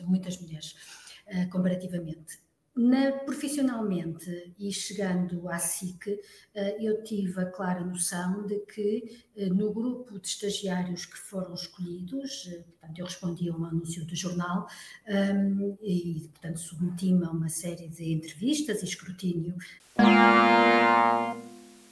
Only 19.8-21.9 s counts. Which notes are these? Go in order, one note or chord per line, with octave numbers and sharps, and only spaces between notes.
A#2 G#3 A#3 B3 F4